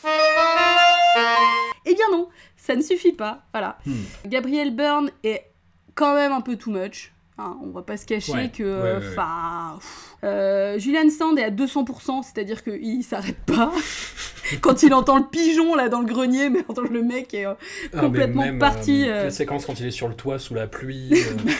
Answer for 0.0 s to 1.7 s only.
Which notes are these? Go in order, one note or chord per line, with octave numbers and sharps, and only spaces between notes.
D#4
D#5
E4
F4
F5
F5
A#3
C6